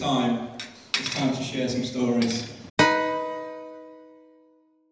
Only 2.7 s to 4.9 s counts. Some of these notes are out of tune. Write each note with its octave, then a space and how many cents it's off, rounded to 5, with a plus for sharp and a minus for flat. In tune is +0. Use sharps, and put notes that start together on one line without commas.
D#4 +20 B4 +0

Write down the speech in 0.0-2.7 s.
time. It's time to share some stories.